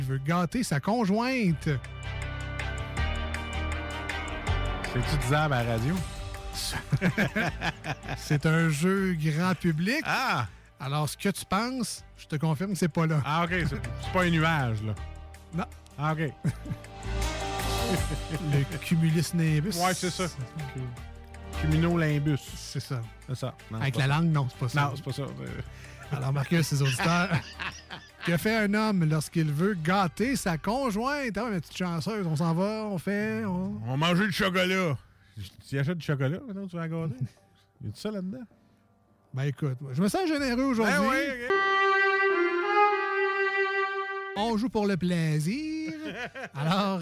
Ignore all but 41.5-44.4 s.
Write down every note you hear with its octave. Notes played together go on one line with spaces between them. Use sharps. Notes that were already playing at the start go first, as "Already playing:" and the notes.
Already playing: G4
F4
G#4
G4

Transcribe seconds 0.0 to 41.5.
veut gâter sa conjointe? C'est-tu disable à la radio? C'est un jeu grand public. Ah! Alors, ce que tu penses, je te confirme que c'est pas là. Ah, OK. C'est pas un nuage, là. Non. Ah, OK. Le cumulus nimbus. Ouais, c'est ça. Cumulonimbus. C'est ça. C'est ça. Non, Avec la ça. langue, non, c'est pas ça. Non, c'est pas ça. Alors, Marcus, les auditeurs, que fait un homme lorsqu'il veut gâter sa conjointe? Ah mais petite chanceuse, on s'en va, on fait... On... On manger du chocolat. Tu achètes du chocolat, maintenant, tu vas gâter? Y a-tu ça là-dedans? Ben écoute, je me sens généreux aujourd'hui. Ben.